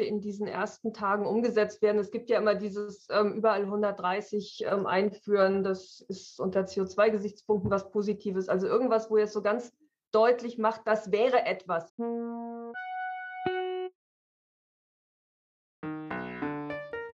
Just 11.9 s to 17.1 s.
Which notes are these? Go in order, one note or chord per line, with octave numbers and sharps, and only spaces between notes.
A#3
F#5
F#4
D#3
B1
D3
D5
A#4